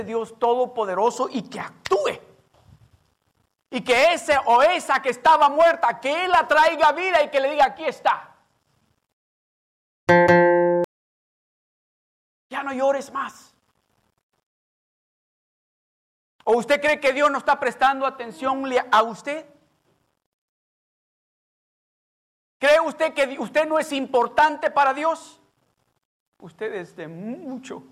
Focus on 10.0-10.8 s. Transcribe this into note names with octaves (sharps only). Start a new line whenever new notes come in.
F3
F3